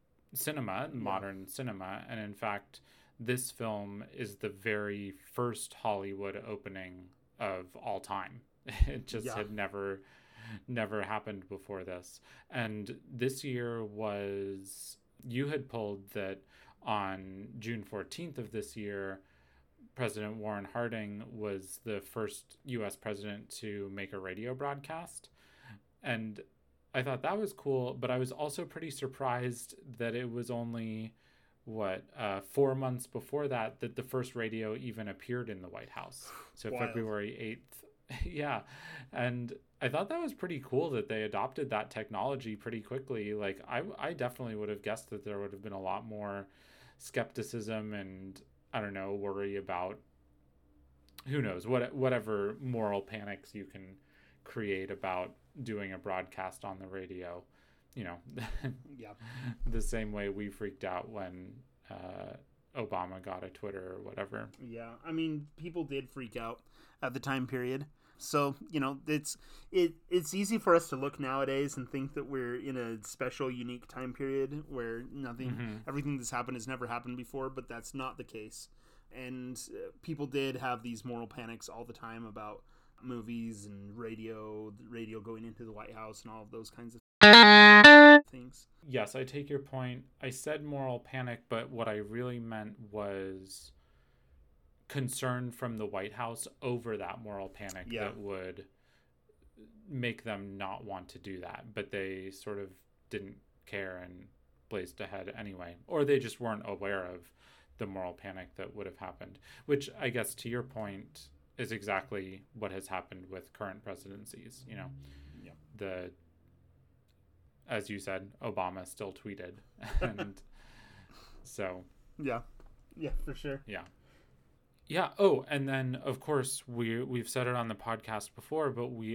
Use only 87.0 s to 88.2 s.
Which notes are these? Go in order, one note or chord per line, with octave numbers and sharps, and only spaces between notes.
G#3
A#3
G#3
D4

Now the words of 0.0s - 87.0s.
cinema, yeah. modern cinema, and in fact, this film is the very first Hollywood opening of all time. It just yeah. had never never happened before this. And this year was you had pulled that on June 14th of this year President Warren Harding was the first US president to make a radio broadcast. And I thought that was cool, but I was also pretty surprised that it was only what uh, four months before that that the first radio even appeared in the White House. So Wild. February eighth, yeah, and I thought that was pretty cool that they adopted that technology pretty quickly. Like I, I definitely would have guessed that there would have been a lot more skepticism and I don't know worry about who knows what whatever moral panics you can create about doing a broadcast on the radio. You know, yeah, the same way we freaked out when uh, Obama got a Twitter or whatever. Yeah, I mean, people did freak out at the time period. So you know, it's it it's easy for us to look nowadays and think that we're in a special, unique time period where nothing, mm-hmm. everything that's happened has never happened before. But that's not the case. And uh, people did have these moral panics all the time about movies and radio, radio going into the White House and all of those kinds of